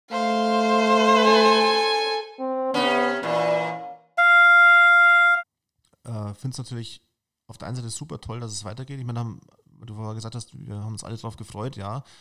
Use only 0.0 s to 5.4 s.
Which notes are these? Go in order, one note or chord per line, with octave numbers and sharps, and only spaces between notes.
A3 C5 F5
A4 G#5
C4
C3 B3 C#4
A#2 E3
F5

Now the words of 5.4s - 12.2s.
Finde es natürlich auf der einen Seite super toll, dass es weitergeht. Ich meine, haben, du vorher gesagt hast, wir haben uns alle darauf gefreut, ja.